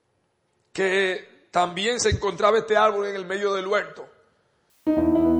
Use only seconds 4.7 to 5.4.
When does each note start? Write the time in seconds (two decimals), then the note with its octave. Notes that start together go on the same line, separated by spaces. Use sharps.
4.87 D#4
4.96 E2 E4
5.15 E4
5.24 B3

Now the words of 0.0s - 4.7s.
que también se encontraba este árbol en el medio del huerto.